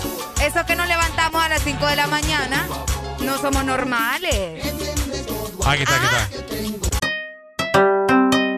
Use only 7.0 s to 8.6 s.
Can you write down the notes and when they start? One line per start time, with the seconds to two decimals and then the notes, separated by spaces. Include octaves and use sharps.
7.02 D#5
7.59 E5
7.74 G3
8.09 C4
8.32 D#5